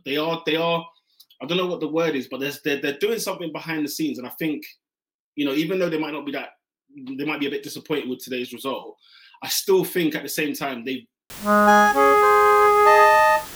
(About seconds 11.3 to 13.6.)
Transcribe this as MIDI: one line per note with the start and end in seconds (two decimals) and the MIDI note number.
11.40 11.83 56
11.67 11.91 68
11.67 11.91 80
11.94 12.12 61
11.94 13.12 68
12.22 12.66 72
12.86 13.35 75
12.86 13.35 81